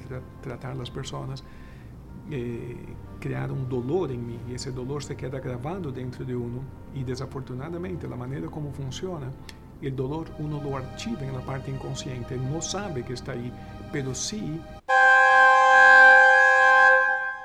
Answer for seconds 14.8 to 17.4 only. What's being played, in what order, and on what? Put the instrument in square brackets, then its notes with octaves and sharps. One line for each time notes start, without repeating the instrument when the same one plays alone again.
[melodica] C5 G5 G#5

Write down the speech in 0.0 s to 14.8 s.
de tra tratar las personas eh, crear un dolor en mí y ese dolor se queda grabado dentro de uno. Y desafortunadamente la manera como funciona, el dolor uno lo archiva en la parte inconsciente, no sabe que está ahí, pero sí